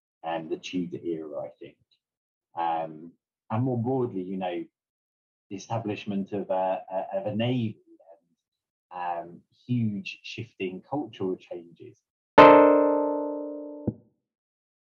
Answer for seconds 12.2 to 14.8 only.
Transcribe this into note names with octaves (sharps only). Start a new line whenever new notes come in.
D4 A4 A#4 C5 D#5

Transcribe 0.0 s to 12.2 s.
um, the Tudor era, I think. Um, and more broadly, you know, the establishment of a, a of a navy and um, huge shifting cultural changes.